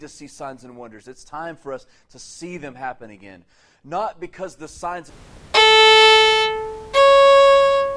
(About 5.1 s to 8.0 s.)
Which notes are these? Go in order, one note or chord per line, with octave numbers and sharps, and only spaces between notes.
A4
C#5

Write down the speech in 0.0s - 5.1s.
to see signs and wonders. It's time for us to see them happen again. Not because the signs